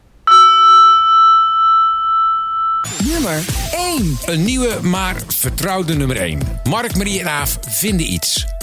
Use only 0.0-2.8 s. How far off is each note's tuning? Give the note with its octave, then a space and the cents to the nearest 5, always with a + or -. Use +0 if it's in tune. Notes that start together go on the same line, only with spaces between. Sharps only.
E6 +5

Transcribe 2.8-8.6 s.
Nummer 1. Een nieuwe, maar vertrouwde nummer 1. Mark, Marie en Aaf vinden iets.